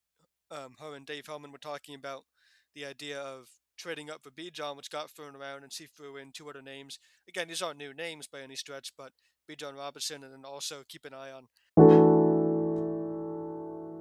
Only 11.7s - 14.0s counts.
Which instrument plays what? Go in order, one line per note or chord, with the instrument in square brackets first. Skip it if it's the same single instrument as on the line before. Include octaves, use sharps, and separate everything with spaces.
[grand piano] E3 A3 D4 F#4 A4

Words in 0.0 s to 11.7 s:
um, her and Dave Helman were talking about the idea of trading up for Bijan, which got thrown around, and she threw in two other names. Again, these aren't new names by any stretch, but Bijan Robinson, and then also keep an eye on